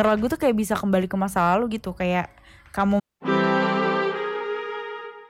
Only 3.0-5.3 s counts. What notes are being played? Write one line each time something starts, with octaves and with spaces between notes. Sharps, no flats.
E3 G3 C4 G4 A4
G#4 A#4